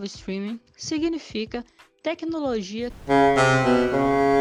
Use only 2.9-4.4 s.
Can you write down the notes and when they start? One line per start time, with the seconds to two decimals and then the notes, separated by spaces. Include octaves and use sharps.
3.09 C#3
3.37 C3
3.65 B2
3.93 C#3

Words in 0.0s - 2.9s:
streaming significa tecnologia